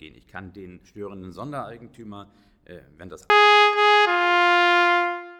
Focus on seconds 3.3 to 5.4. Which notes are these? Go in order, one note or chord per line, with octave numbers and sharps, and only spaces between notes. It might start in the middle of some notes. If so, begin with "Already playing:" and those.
Already playing: G#4
G#4
F4